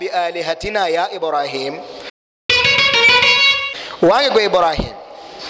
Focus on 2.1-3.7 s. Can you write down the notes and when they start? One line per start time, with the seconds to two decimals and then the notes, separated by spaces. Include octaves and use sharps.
2.50 B4
2.65 C#5
2.79 C#5
2.94 A#4
3.09 B4
3.23 C#5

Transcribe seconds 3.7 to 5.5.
Owange gwe ibrahim.